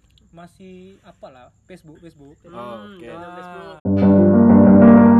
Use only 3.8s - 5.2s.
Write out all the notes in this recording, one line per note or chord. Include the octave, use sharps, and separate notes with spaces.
G2
G2
F3
A#3
G2
G2
A#3
A#3